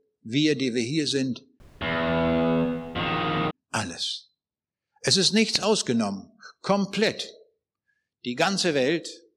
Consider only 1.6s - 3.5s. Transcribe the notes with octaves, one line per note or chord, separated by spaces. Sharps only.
E2
F2 D#3